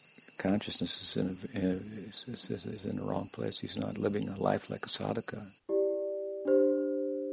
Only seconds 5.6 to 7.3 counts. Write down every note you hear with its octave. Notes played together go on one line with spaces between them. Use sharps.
E4 G4 D5
D4 G4 C5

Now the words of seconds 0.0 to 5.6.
consciousness is in, a, in a, is, is, is, in the wrong place. He's not living a life like a sadhaka.